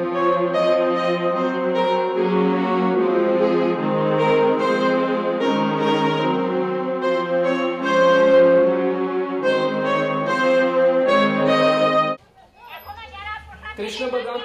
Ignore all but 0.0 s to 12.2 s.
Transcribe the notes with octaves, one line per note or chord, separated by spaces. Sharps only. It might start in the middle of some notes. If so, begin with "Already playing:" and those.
Already playing: F3 C4
C#5
F3 D#5
C4
D#5
F#3 C4 C5
A#4
F#3 A#3 C#4 G#4
F#4
F3 G#3 C4
G#4
D#3 G#3 C4
A#4
F3 G#3 C4 C5
D#3 G#3 C#4 A#4
A#4
F#3 C4
F3 C4 C5
C#5
F3 G#3 C#4 C5
F#3 C#4
D#3 G#3 C4 C5
C#5
F3 C4 C5
D#3 G#3 C4 C#5
D#5